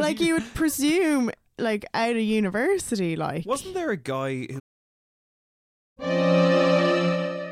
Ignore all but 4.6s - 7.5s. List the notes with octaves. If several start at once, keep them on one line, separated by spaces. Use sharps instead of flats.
F3 C4 C#4 D5 D#5 E6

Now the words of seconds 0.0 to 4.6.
like he- you would presume like out of university like Wasn't there a guy who